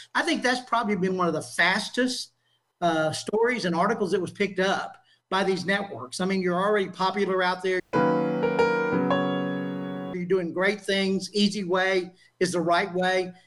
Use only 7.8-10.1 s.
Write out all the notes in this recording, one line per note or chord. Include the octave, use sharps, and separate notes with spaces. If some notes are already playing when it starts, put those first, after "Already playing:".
D#3 F#3 A#3 C#4 B4
A#4
A#4
C#3 F#3 B3
C#5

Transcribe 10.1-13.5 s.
You're doing great things. Easy way is the right way.